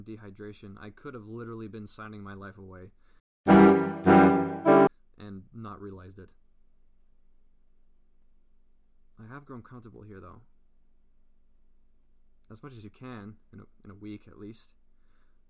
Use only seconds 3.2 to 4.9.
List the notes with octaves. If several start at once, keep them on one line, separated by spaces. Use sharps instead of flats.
F#2 E3 G3
F#2 E3 G3
D3 G3 C#4 E4